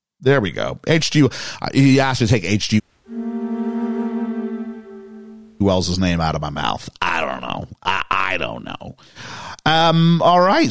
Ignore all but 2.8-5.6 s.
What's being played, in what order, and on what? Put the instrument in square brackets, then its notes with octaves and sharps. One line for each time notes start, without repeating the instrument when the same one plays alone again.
[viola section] A3 G4 [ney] A#3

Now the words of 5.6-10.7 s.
Wells' name out of my mouth. I don't know. I, I don't know. Um, all right.